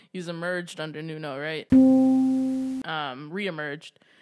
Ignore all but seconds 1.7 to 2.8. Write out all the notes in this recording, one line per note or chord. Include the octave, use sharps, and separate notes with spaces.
C4